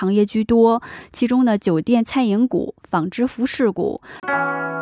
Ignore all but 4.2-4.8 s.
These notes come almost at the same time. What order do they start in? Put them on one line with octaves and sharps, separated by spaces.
F#4 C#4 E3